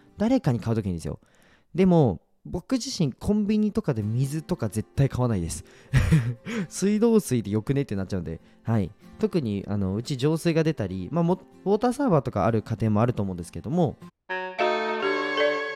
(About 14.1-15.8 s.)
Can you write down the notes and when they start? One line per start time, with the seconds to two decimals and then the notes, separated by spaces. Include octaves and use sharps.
14.30 F#3
14.59 A3 D#4 F#4 D#5 F5
15.02 D3 G4 C#5
15.37 A4 D5